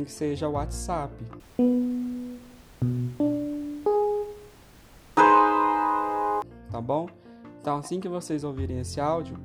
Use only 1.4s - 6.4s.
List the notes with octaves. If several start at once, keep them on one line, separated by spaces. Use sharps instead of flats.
B3
B2
D4
G#4
D#4 G#4 B4 C5